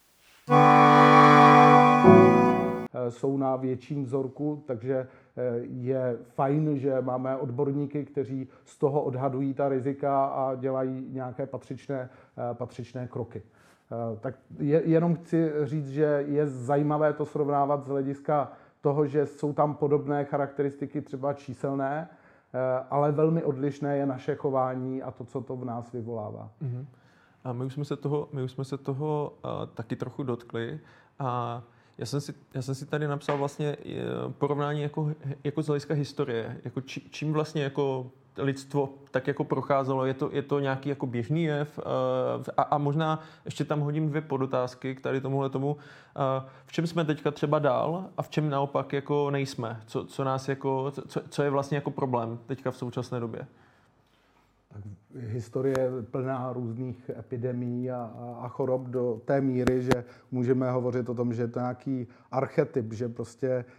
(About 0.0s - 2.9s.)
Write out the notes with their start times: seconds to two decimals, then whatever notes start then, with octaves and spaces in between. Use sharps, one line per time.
0.50 D3 B3 B4 G5 C#6
2.04 A1 F#3